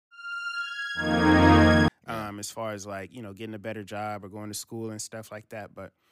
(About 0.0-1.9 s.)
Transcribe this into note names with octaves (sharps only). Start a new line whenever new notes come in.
F6
G#6
F2 D#3 A#3 D#4 G#6
G#6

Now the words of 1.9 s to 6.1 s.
um, as far as like, you know, getting a better job or going to school and stuff like that. But